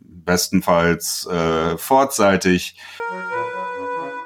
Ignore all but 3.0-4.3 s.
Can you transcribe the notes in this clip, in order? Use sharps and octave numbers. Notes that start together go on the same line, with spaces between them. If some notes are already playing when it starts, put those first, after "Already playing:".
Already playing: A#4
F#3
A#2 B4
F#3
F#2
C#3 E3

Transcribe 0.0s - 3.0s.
bestenfalls äh, vorzeitig,